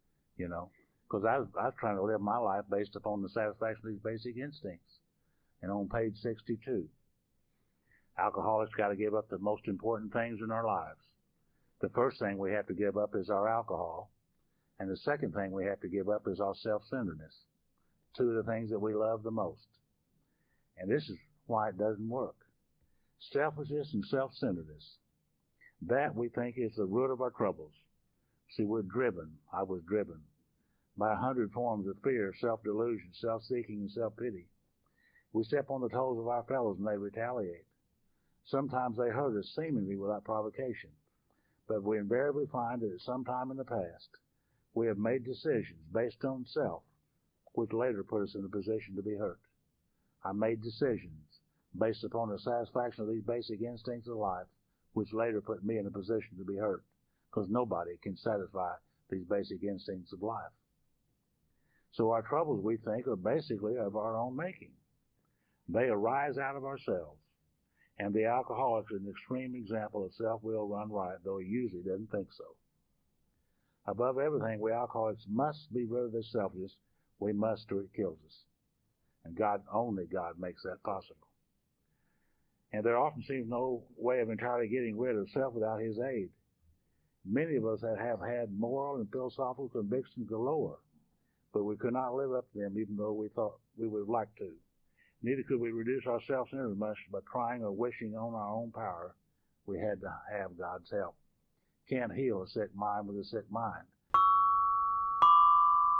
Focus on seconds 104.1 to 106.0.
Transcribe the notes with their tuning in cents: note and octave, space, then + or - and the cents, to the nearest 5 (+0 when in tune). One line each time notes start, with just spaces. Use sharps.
C#6 +25 E6 +0
B5 +25 D6 +0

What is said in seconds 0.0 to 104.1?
you know, because I was, I was trying to live my life based upon the satisfaction of these basic instincts. And on page 62, alcoholics got to give up the most important things in our lives. The first thing we have to give up is our alcohol. And the second thing we have to give up is our self-centeredness. Two of the things that we love the most. And this is why it doesn't work selfishness and self-centeredness. That we think is the root of our troubles. See, we're driven. I was driven by a hundred forms of fear, self-delusion, self-seeking, and self-pity. We step on the toes of our fellows and they retaliate. Sometimes they hurt us seemingly without provocation, but we invariably find that at some time in the past we have made decisions based on self, which later put us in a position to be hurt. I made decisions based upon the satisfaction of these basic instincts of life, which later put me in a position to be hurt, because nobody can satisfy these basic instincts of life. So our troubles, we think, are basically of our own making. They arise out of ourselves. And the alcoholic is an extreme example of self-will run riot, though he usually doesn't think so. Above everything, we alcoholics must be rid of this selfishness. We must, or it kills us. And God, only God makes that possible and there often seems no way of entirely getting rid of self without his aid. Many of us have had moral and philosophical convictions galore, but we could not live up to them even though we thought we would have liked to. Neither could we reduce our self-centeredness much by trying or wishing on our own power. We had to have God's help. Can't heal a sick mind with a sick mind.